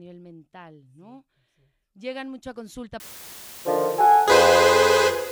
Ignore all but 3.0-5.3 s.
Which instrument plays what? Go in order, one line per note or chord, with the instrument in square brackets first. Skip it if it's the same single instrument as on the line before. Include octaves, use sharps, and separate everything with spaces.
[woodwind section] D3 D#3 F3
A4 F#5 G#5
[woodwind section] F2 [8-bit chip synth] G#4 B4 C5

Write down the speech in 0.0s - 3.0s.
nivel mental, ¿no? Llegan mucho a consulta